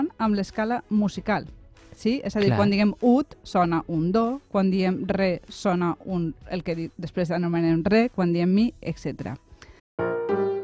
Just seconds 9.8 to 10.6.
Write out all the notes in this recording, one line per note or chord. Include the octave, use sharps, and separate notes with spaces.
A#1 A#4
G#2 G3 G4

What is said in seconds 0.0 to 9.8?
amb l'escala musical. Sí? És a dir, Clar. quan diguem ut sona un do, quan diem re sona un, el que després anomenem re, quan diem mi, etc.